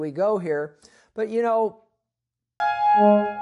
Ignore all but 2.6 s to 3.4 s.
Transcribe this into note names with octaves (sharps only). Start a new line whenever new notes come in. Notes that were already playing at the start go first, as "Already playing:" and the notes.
Already playing: F5 G#5
G#3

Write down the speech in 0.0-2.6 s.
we go here. But you know,